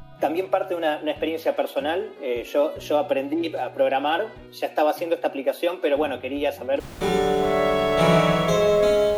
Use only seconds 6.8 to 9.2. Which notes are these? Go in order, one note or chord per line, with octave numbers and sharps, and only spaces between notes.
D3 F#3 G3
C#5 E5
D#3 E3 F#3
G#3 C5
C#4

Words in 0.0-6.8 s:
También parte de una, experiencia personal. Eh, yo, yo aprendí a programar, ya estaba haciendo esta aplicación, pero bueno, quería saber